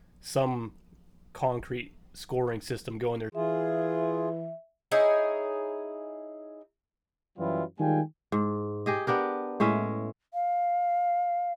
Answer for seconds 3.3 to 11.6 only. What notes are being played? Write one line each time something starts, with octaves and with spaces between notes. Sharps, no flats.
E3 F4 G#4 E5
D#4 E4 G#4 C#5
F#2 E3 F#3 G3 E4 F4
D#3 G3 G#3 F4 G5 G#5
G#2
G4 G#4 D#5
B3 D4 G4 A#4
A2 G#3 C#4 E5
F5